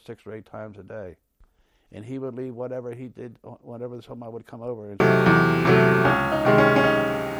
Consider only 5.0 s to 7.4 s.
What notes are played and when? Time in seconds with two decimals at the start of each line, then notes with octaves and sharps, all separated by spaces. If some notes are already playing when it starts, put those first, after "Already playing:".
Already playing: E2 C3 F#3 A3 D#4
5.26 E2
5.65 C3 F#3 A3
6.05 C#2 C#4
6.32 D#4
6.45 C3 D#3 G#3
6.58 C#4
6.76 C#4
6.84 D#4